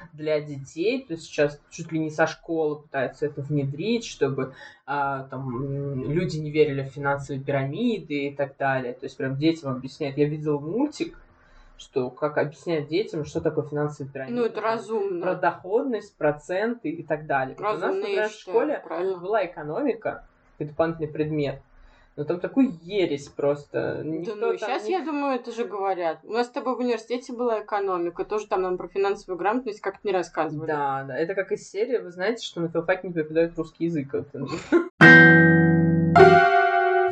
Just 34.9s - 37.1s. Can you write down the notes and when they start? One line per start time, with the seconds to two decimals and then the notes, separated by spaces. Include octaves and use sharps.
35.01 F#2 E3 B3 G6 A#6 C7
36.16 F#4 G4 F5